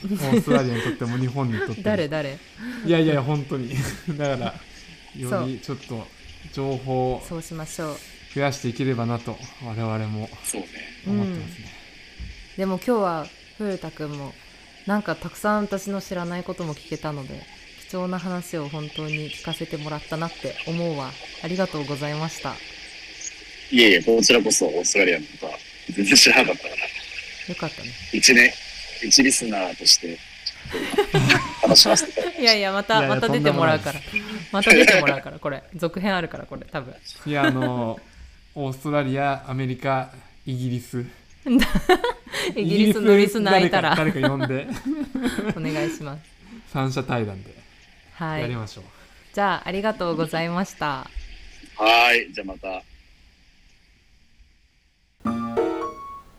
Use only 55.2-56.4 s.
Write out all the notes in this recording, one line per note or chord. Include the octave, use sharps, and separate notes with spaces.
A#2 D6
E4 F#4 A4 A#4 D#5
C#6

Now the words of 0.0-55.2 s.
オーストラリアにとっても日本にとっても。誰誰？いやいや本当に。だからよりちょっと情報をそうしましょう。増やしていければなと我々もそうね。思ってますね、でも今日は古田君もなんかたくさん私の知らないことも聞けたので貴重な話を本当に聞かせてもらったなって思うわ。ありがとうございました。いえいえ、こちらこそオーストラリアのことは全然知らなかったから、よかったね。一年、一リスナーとして、話しました。から。いやいやまたまた出てもらうから。また出てもらうからこれ。続編あるからこれ。多分。いやあのオーストラリアアメリカイギリス。イギリスのリスナーいたら。誰か誰か呼んで。お願いします。三者対談で。はい。やりましょう、じゃあありがとうございました。はーい。じゃあまた。